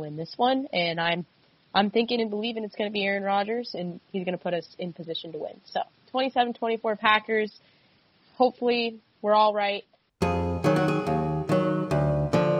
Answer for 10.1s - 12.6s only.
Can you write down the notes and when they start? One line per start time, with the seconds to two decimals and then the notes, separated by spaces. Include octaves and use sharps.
10.22 F2 G#4
10.64 D#3 F#3 G#4
10.76 F#4
10.88 G#4
11.07 D#2
11.49 D#3 F#3
11.91 D2
12.33 D3 F3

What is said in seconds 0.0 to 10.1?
win this one. And I'm I'm thinking and believing it's going to be Aaron Rodgers, and he's going to put us in position to win. So 27-24 Packers. Hopefully, we're all right,